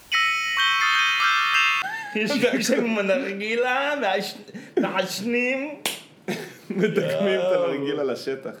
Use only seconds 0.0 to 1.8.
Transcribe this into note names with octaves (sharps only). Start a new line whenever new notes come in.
E6 A#6 B6 C#7 D#7 F#7
C#6 G6 G7
D#6 F6 A6 C7 D#7
G6 D#7
D6 E6 F6 G6
E6 G6 C7 E7 F7